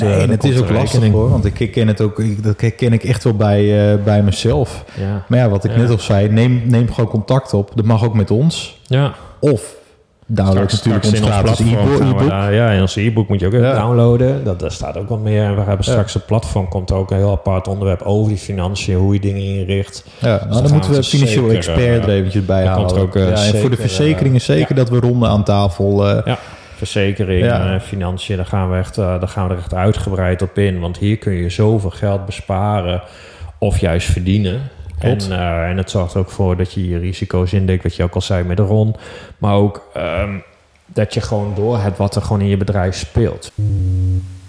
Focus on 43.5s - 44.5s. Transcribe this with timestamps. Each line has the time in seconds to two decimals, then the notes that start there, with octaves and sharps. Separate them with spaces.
43.58 G#2
43.69 G2
43.79 F#2